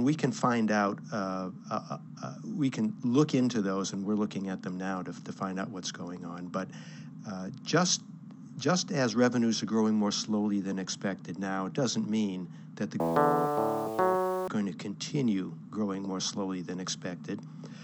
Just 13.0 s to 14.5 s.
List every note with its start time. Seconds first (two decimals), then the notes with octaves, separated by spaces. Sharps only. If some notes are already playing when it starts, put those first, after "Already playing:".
Already playing: E2
13.16 D3
13.57 A2
13.99 F#3